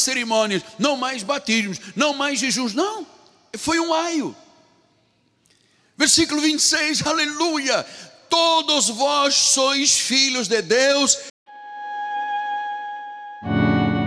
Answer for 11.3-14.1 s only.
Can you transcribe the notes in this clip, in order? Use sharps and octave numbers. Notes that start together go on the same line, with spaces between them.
G#5
F2 A2 C#3 D4 F#4 F#5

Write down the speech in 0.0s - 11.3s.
cerimônias, não mais batismos, não mais jejuns, não, foi um aio. Versículo 26, aleluia! Todos vós sois filhos de Deus